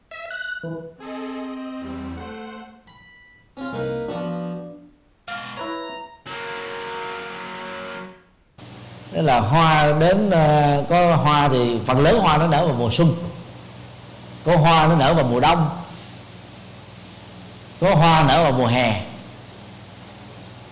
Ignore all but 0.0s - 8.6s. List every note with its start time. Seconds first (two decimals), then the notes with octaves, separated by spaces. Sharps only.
0.11 E5
0.31 F#6
0.63 E3
1.00 C4 G#4 A4 D#5
1.38 D#5
1.81 E2 G3
2.17 A3 C5 F#5
2.87 B5
3.57 C4 C#4 F4
3.73 C2 A#3 D#4 B4
4.08 F3 B3 D4 F#4 D5
5.28 G#2 B2 F5
5.57 E4 B4 C#5 A#5
6.27 F#3 A#3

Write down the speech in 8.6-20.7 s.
Tức là hoa đến ờ, có hoa thì phần lớn hoa nó nở vào mùa xuân. Có hoa nó nở vào mùa đông. Có hoa nở vào mùa hè.